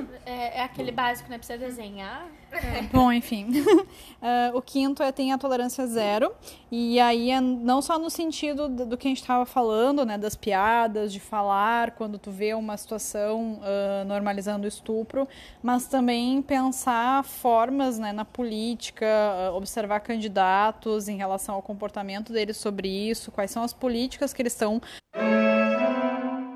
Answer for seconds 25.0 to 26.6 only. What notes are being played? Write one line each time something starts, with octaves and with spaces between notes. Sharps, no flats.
A3 C#5 E5
B3 C4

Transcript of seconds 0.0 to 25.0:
É, é aquele básico, né? Precisa desenhar. É. Bom, enfim. uh, o quinto é tem a tolerância zero. E aí é não só no sentido do, do que a gente estava falando, né? Das piadas, de falar quando tu vê uma situação uh, normalizando o estupro, mas também pensar formas né, na política, uh, observar candidatos em relação ao comportamento deles sobre isso, quais são as políticas que eles estão